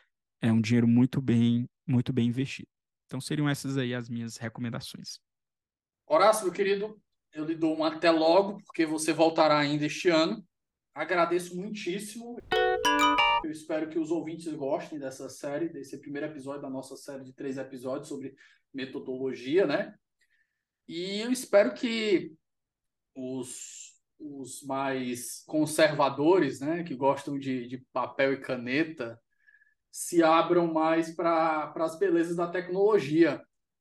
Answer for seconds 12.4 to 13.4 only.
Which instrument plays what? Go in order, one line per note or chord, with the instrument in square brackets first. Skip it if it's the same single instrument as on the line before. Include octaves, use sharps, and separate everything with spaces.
[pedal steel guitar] F#4 [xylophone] A4 B4
[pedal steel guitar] D4 [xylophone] B5 G#6 F7
[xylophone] B5 D#6 D7
[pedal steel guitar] D5 A#5 [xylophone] G#5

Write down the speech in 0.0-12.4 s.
é um dinheiro muito bem muito bem investido. Então seriam essas aí as minhas recomendações. Horácio, meu querido, eu lhe dou um até logo, porque você voltará ainda este ano. Agradeço muitíssimo.